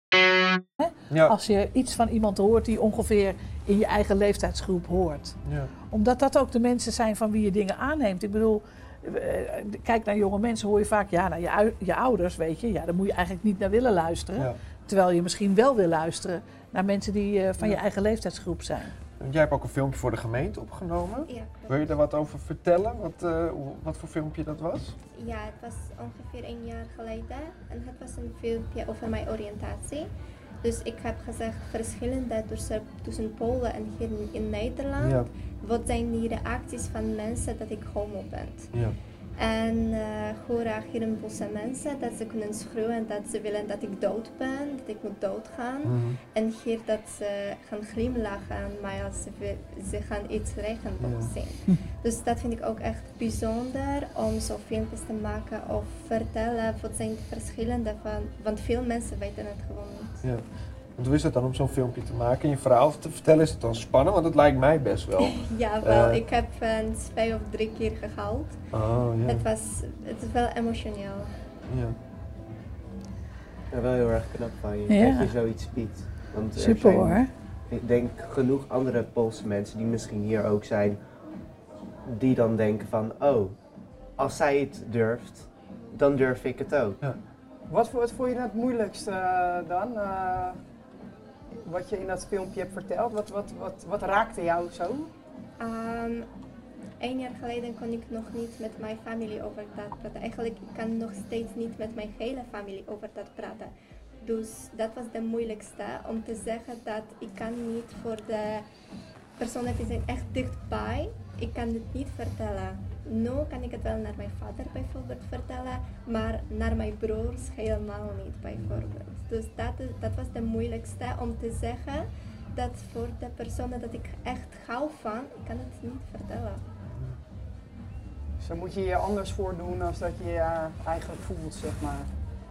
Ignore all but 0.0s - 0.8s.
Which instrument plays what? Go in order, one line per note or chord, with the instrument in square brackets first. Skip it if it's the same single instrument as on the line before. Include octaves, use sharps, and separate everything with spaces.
[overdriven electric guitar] F#3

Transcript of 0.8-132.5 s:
hè? Ja. Als je iets van iemand hoort die ongeveer in je eigen leeftijdsgroep hoort. Ja. Omdat dat ook de mensen zijn van wie je dingen aanneemt. Ik bedoel, kijk naar jonge mensen hoor je vaak, ja, naar je, je ouders, weet je. Ja, daar moet je eigenlijk niet naar willen luisteren. Ja. Terwijl je misschien wel wil luisteren naar mensen die uh, van ja. je eigen leeftijdsgroep zijn. Jij hebt ook een filmpje voor de gemeente opgenomen. Ja. Wil je daar wat over vertellen? Wat, uh, wat voor filmpje dat was? Ja, het was ongeveer een jaar geleden. En het was een filmpje over mijn oriëntatie. Dus ik heb gezegd verschillende tussen, tussen Polen en hier in Nederland. Ja. Wat zijn die reacties van mensen dat ik homo ben? Ja. En uh, hoe reageren boze mensen? Dat ze kunnen schreeuwen dat ze willen dat ik dood ben, dat ik moet doodgaan. Mm -hmm. En hier dat ze gaan glimlachen aan mij als ze, ze gaan iets regenboog Ja. zien. Dus dat vind ik ook echt bijzonder om zo filmpjes te maken of vertellen wat zijn de verschillen daarvan. Want veel mensen weten het gewoon niet. Ja. Want hoe is het dan om zo'n filmpje te maken en je verhaal te vertellen? Is het dan spannend? Want het lijkt mij best wel. ja, wel. Uh, ik heb een twee of drie keer gehaald. Oh, ja. Het, was, het is wel emotioneel. Ja. Ja, wel heel erg knap van je Ja. dat je zoiets biedt. Want er Super zijn, hoor. Ik denk genoeg andere Poolse mensen die misschien hier ook zijn, die dan denken van, oh, als zij het durft, dan durf ik het ook. Wat, wat vond je het moeilijkste uh, dan? Uh, wat je in dat filmpje hebt verteld, wat, wat, wat, wat raakte jou zo? Um, een jaar geleden kon ik nog niet met mijn familie over dat praten. Eigenlijk ik kan nog steeds niet met mijn hele familie over dat praten. Dus dat was de moeilijkste om te zeggen dat ik kan niet voor de personen die zijn echt dichtbij, ik kan het niet vertellen. Nu kan ik het wel naar mijn vader bijvoorbeeld vertellen, maar naar mijn broers helemaal niet bijvoorbeeld. Dus dat, is, dat was de moeilijkste om te zeggen dat voor de personen dat ik echt hou van, ik kan het niet vertellen. Dus dan moet je je anders voordoen dan dat je je eigenlijk voelt, zeg maar.